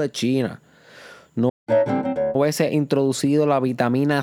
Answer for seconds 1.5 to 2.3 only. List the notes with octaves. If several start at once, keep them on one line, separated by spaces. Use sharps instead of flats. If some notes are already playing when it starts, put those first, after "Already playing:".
D4 D#4 C#5 D#5 E5
D3 E3 G3 A3 C4
F#3 C4
D2 C#5